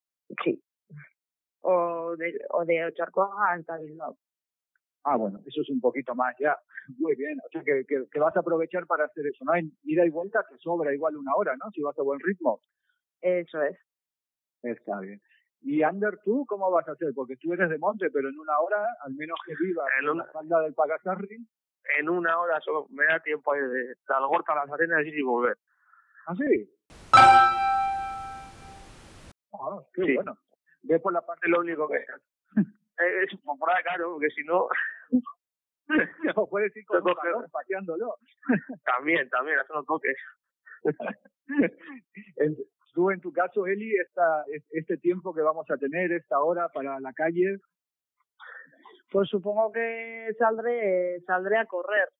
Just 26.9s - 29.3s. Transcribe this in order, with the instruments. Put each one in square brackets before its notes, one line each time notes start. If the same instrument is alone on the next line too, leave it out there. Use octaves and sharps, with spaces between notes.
[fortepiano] G5 E6